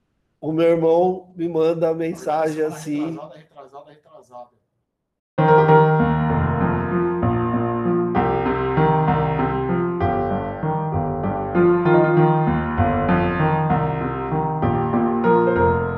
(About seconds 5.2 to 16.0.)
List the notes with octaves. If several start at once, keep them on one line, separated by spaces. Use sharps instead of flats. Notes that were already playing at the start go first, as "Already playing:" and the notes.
D#3 C5
A#4
G4
D#3 A#4
D#2
F1
F2
F3
A#1
A#2
F3
C2 G4
C3
D#3
C2
C3
F3
G1 G4
G2
D#3
G1 G4
G2 G4
F3 F4
D#3 F4
D#4
F4
D#3
D#2
G1
F2
D#3
C2
C3
D#3
A#1 G4
A#2 G4
F3 A#4
C5
F1 A#4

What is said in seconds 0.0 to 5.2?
O meu irmão me manda mensagem assim. Retrasada, retrasada, retrasada.